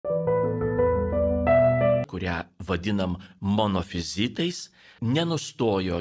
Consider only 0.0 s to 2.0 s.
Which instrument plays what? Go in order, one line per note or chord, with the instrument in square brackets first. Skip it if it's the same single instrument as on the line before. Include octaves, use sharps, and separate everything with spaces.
[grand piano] D5
[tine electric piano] E3 [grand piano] B4
[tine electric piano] A2 [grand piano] B4
[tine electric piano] B3 [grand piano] A4
[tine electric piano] B1 [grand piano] A4
[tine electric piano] E2 [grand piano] B4
[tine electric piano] G3
[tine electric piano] B3 [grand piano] D5
[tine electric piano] B3
[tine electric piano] B2 [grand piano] E5
[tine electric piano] B2
[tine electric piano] G3 [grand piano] D5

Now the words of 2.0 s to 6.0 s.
kurią vadinam monofizitais, nenustojo